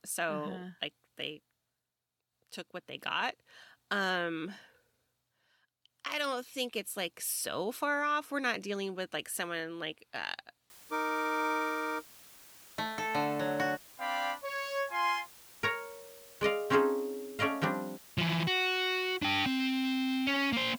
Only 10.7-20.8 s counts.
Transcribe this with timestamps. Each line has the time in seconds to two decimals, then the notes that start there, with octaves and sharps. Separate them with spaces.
10.91 D#4 A#4 D6
12.78 A3
12.98 A4
13.15 D3
13.39 F#3
13.60 F#4
14.00 C4 D4 D5 F5 G5 B5
14.45 C#5
14.91 F4 G#5 C6
15.63 A#4 C#5 A#5
16.41 G#3 D5 D#5 F5
16.70 C4 C#4 D#4 F4 G#4 A4
17.39 A3 C#4 D5 D#5 F5
17.62 F3 G3 C4 D4
18.18 E3 F3
18.47 F#4
19.22 D4 G5
19.46 C4
20.27 C#4
20.52 A#3 C5